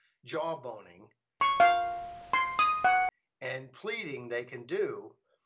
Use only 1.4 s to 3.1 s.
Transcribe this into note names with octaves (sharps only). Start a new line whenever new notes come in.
C#6
F5
C6
D#6
F#5